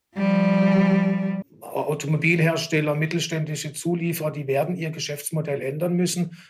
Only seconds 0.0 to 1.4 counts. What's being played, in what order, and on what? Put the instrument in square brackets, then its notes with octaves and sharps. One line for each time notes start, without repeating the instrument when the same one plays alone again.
[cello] F3 G3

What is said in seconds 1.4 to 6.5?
Automobilhersteller, mittelständische Zulieferer, die werden ihr Geschäftsmodell ändern müssen.